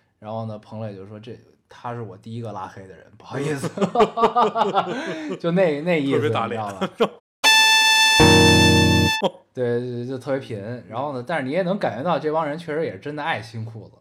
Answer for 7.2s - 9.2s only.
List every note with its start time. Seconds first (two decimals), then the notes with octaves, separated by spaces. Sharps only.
7.44 A5
8.20 F#2 A#2 D#3